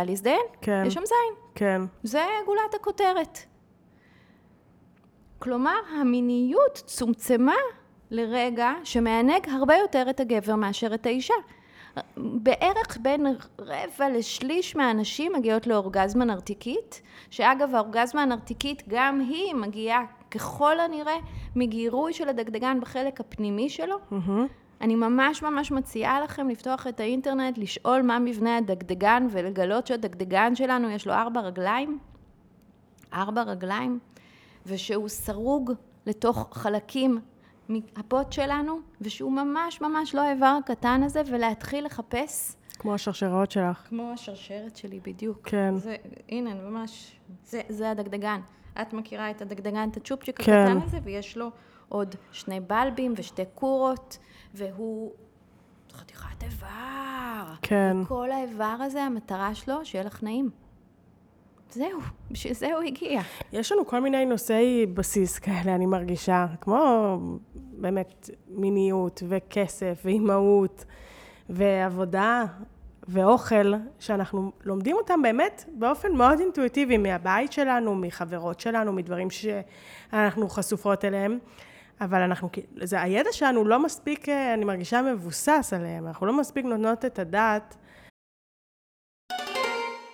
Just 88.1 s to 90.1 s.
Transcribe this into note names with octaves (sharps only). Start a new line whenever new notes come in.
F#5
D5
G4
C5
A#4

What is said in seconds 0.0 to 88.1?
להזדיין? כן. יש שם זין. כן. זה גולת הכותרת. כלומר, המיניות צומצמה לרגע שמענג הרבה יותר את הגבר מאשר את האישה. בערך בין רבע לשליש מהנשים מגיעות לאורגזמה נרתיקית, שאגב האורגזמה הנרתיקית גם היא מגיעה ככל הנראה מגירוי של הדגדגן בחלק הפנימי שלו. Mm-hmm. אני ממש ממש מציעה לכם לפתוח את האינטרנט, לשאול מה מבנה הדגדגן ולגלות שהדגדגן שלנו יש לו ארבע רגליים, ארבע רגליים, ושהוא סרוג לתוך חלקים מהפוט שלנו, ושהוא ממש ממש לא האיבר הקטן הזה, ולהתחיל לחפש. כמו השרשראות שלך. כמו השרשרת שלי, בדיוק. כן. זה, הנה, ממש, זה, זה הדגדגן. את מכירה את הדגדגן, את הצ'ופצ'יק כן. הקטן הזה, ויש לו עוד שני בלבים ושתי קורות, והוא חתיכת איבר. כן. כל האיבר הזה, המטרה שלו, שיהיה לך נעים. זהו, בשביל זה הוא הגיע. יש לנו כל מיני נושאי בסיס כאלה, אני מרגישה, כמו באמת מיניות וכסף ואימהות ועבודה ואוכל, שאנחנו לומדים אותם באמת באופן מאוד אינטואיטיבי מהבית שלנו, מחברות שלנו, מדברים שאנחנו חשופות אליהם. אבל אנחנו, זה, הידע שלנו לא מספיק, אני מרגישה, מבוסס עליהם. אנחנו לא מספיק נותנות את הדעת